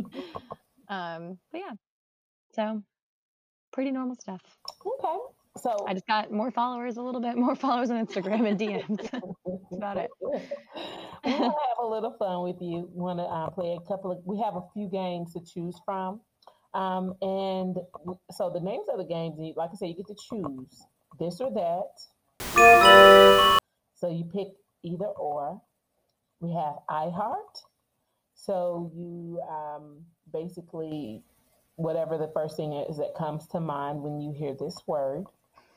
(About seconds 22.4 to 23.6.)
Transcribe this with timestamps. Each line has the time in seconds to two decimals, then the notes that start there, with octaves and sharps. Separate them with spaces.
22.56 A#3 F4 D6 A6 D#7
22.81 G3 G4 B4 E6 A6 F#7
23.38 C#6 F#7